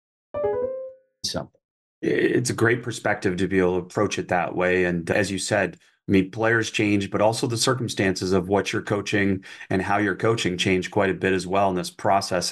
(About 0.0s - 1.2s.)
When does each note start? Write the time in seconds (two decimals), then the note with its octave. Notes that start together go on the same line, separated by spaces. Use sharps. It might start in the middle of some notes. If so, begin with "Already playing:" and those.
0.34 D5
0.44 G#4
0.53 B4
0.62 C5